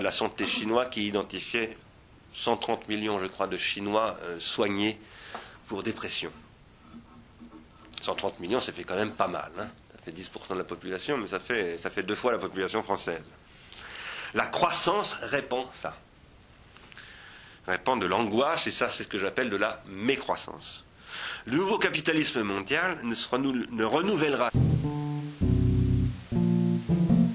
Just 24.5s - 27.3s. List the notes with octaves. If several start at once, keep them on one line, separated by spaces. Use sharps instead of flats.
E1 A2 C3 D#3
D3
A#1 F#2 B2
A#2 F3
D3 E3 F3
C3 F3 A3 A#3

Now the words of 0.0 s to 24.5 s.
la Santé chinois qui identifiait 130 millions, je crois, de Chinois euh, soignés pour dépression. 130 millions, ça fait quand même pas mal. Hein. ça fait 10% de la population, mais ça fait, ça fait deux fois la population française. La croissance répand ça répand de l'angoisse, et ça c'est ce que j'appelle de la mécroissance. Le nouveau capitalisme mondial ne, ne renouvellera